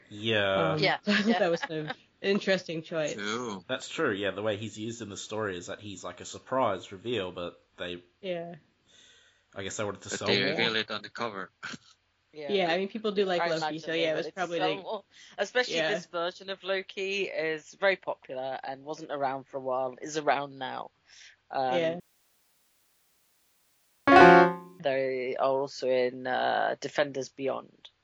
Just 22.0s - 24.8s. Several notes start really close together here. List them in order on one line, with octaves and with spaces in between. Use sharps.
C#4 F4 F#4 F3